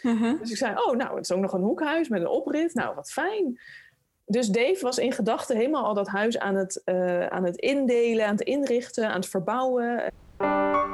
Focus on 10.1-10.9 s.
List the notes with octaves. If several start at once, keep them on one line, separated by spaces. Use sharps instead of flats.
G3 D4
C#6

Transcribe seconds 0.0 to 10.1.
Uh-huh. Dus ik zei, oh, nou, het is ook nog een hoekhuis met een oprit. Nou, wat fijn. Dus Dave was in gedachten helemaal al dat huis aan het, uh, aan het indelen, aan het inrichten, aan het verbouwen.